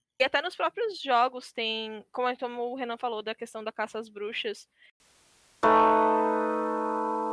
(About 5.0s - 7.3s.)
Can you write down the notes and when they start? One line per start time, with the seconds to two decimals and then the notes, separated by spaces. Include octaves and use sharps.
5.63 A3 D#4 B4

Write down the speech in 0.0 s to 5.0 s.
e até nos próprios jogos tem. Como, como o Renan falou da questão da caça às bruxas.